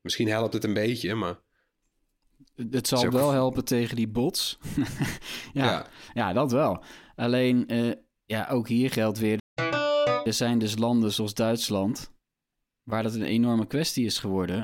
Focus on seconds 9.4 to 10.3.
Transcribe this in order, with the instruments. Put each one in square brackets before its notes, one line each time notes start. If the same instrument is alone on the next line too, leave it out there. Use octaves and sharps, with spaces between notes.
[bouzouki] E3
D4
B3